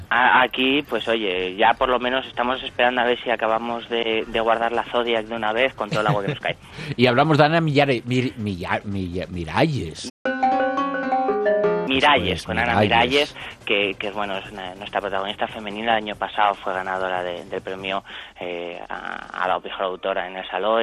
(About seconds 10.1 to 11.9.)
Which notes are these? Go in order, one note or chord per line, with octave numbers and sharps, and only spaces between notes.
C4 C5
C4 G5
C#4
C5
C#4 C#6
C5
C4
G5
G#3 G#4
G3 D#5
F3 G#4